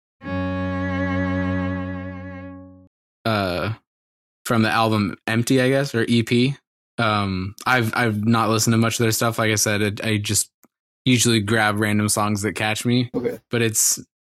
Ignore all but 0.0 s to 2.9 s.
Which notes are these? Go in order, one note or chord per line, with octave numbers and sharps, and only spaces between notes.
F#2 C#4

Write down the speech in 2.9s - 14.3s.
uh from the album "Empty," I guess, or EP. Um, I've I've not listened to much of their stuff. Like I said, it, I just usually grab random songs that catch me, okay, but it's